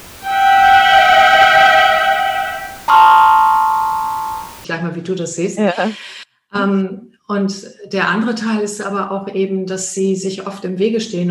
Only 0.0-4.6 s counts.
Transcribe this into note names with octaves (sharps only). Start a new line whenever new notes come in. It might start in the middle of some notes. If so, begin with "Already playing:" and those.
E5 F#5 G5
A5 A#5 C6 C#6 D#6 F6